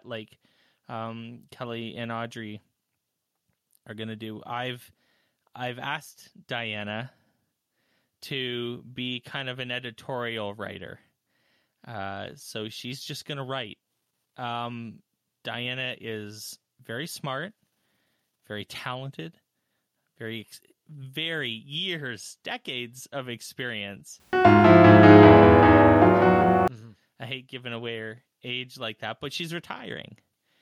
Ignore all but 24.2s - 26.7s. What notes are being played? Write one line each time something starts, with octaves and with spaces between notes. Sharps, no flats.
F#4
G#2 F4
F3 E4
G#2 E4
G#3 D#4
E2 E4
E2
E2 D#4
E2
F#3 F4
F#3 F#4
F#3 F#4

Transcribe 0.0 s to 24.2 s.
like um, Kelly and Audrey are going to do. I've I've asked Diana to be kind of an editorial writer. Uh, so she's just going to write. Um, Diana is very smart, very talented, very, very years, decades of experience.